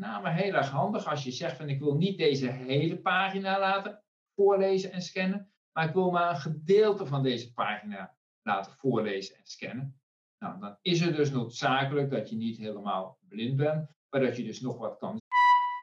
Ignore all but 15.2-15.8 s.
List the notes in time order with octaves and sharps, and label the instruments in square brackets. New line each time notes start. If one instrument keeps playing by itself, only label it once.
[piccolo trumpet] B5